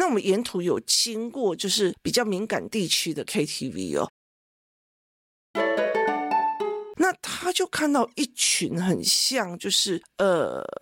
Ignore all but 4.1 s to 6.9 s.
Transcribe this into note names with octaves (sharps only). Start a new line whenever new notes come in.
E4 A4 C#5 D5
B4 C#5 D#5
A4
D4 F#5
A5
G#4